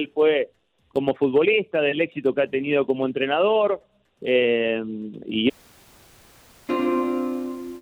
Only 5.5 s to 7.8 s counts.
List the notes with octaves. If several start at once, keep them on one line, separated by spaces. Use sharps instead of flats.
C4 D4 F4 C5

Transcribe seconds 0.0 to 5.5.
él fue como futbolista, del éxito que ha tenido como entrenador, eh, y